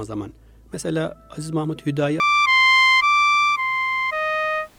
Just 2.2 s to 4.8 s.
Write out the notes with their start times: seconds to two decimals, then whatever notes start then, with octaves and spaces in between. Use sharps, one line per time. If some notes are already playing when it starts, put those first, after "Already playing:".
Already playing: D6
2.47 C6
3.02 D6
3.58 C6
4.12 D#5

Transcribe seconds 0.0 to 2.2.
zaman. Mesela Aziz Mahmut Hüdayi